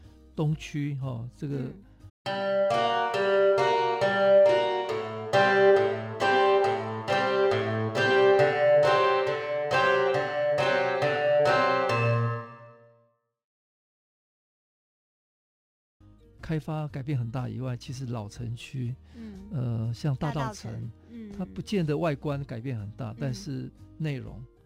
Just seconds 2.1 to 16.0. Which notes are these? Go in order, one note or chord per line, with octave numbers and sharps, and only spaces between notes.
G3
A#3 F#4
G3
A#3 F#4
G3
A#3 F#4
A2
G3 C4 G4
A2
G3 C4 G4
A2
G3 C4 G4
A2
G3 C4 G4
D3
F#3 C4 G4
D3
F#3 C4 G4
D3
F#3 C4 G4
D3
F#3 C4 G4
A#2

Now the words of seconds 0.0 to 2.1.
东区哈、哦、这个